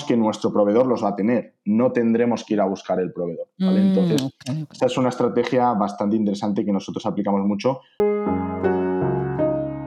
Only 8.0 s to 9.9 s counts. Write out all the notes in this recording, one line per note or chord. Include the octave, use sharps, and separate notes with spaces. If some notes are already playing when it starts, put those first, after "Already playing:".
Already playing: G#3 G#4
F#2
F#3 F#4
C#2
C#2 D#4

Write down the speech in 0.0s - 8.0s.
que nuestro proveedor los va a tener. No tendremos que ir a buscar el proveedor. Mm, Entonces, esta es una estrategia bastante interesante que nosotros aplicamos mucho,